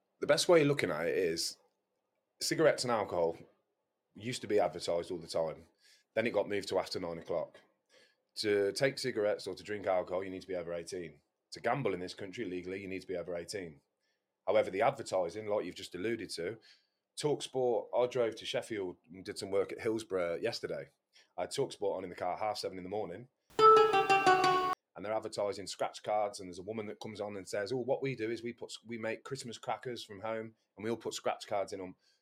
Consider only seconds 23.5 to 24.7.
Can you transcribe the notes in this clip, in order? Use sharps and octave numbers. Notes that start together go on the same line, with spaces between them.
A4
G#4
G4
G4
F#4
F#4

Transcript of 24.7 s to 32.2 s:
and they're advertising scratch cards. And there's a woman that comes on and says, "Oh, what we do is we put we make Christmas crackers from home, and we all put scratch cards in them."